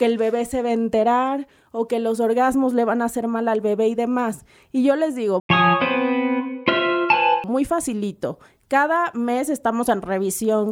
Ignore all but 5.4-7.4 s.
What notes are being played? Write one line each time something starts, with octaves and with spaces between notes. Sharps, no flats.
F3 C#5 G#5 D#6
B3 C4 B4 C5
F4 C5 E5 F6
B4 C5 G#5 A5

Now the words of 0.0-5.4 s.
que el bebé se va a enterar o que los orgasmos le van a hacer mal al bebé y demás. Y yo les digo,